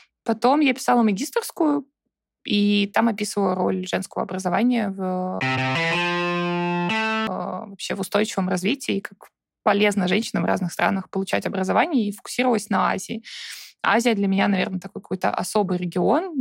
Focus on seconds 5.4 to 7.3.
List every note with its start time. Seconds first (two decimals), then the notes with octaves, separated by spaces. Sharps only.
5.42 C3
5.58 C3
5.75 E3
5.91 F3
6.90 A3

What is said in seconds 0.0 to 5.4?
Потом я писала магистрскую, и там описывала роль женского образования в,